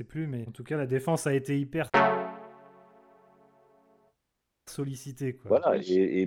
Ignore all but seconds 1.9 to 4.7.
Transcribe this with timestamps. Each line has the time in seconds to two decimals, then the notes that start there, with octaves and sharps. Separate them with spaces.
1.94 C#3 F#3 A3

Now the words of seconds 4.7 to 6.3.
sollicitée. Quoi. Voilà, et,